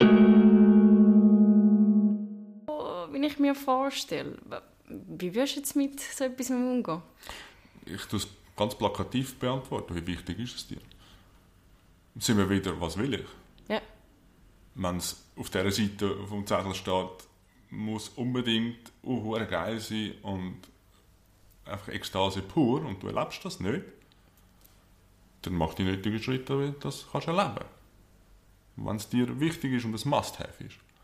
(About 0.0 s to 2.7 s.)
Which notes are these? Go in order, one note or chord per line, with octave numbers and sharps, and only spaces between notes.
G#3 A3 F#4 A#4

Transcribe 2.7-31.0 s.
wie ich mir vorstelle. Wie wirst du jetzt mit so etwas umgehen? Ich tue es ganz plakativ beantworten, wie wichtig ist es dir? Sind wir wieder, was will ich? Ja, wenn es auf dieser Seite vom Zettel steht, muss unbedingt uh, geil sein und einfach Ekstase pur und du erlebst das nicht, dann mach die nötigen Schritte, damit du das kannst erleben Wenn es dir wichtig ist und ein Must-Have ist.